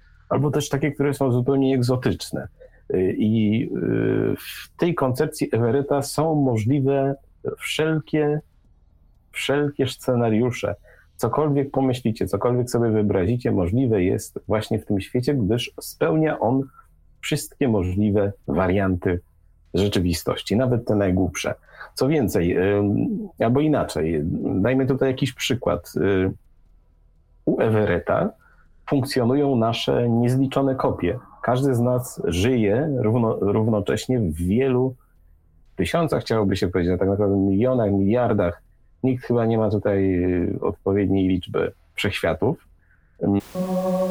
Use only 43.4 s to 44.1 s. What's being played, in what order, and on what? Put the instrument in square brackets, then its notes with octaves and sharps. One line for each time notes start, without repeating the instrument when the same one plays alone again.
[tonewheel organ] F#3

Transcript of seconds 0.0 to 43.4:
albo też takie, które są zupełnie egzotyczne. I y, w tej koncepcji Everetta są możliwe wszelkie, wszelkie scenariusze. Cokolwiek pomyślicie, cokolwiek sobie wyobrazicie, możliwe jest właśnie w tym świecie, gdyż spełnia on wszystkie możliwe warianty rzeczywistości, nawet te najgłupsze. Co więcej, albo inaczej, dajmy tutaj jakiś przykład. Y, u Everetta funkcjonują nasze niezliczone kopie. Każdy z nas żyje równo, równocześnie w wielu tysiącach, chciałoby się powiedzieć, a tak naprawdę milionach, miliardach. Nikt chyba nie ma tutaj y, odpowiedniej liczby wszechświatów.